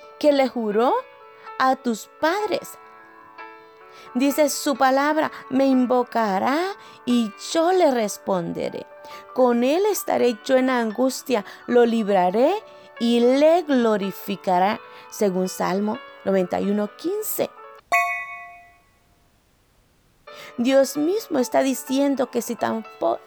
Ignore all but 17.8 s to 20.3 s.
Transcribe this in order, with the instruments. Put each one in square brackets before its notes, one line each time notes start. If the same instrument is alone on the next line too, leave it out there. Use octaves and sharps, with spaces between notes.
[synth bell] F5 C#6 B6 C#7 D#7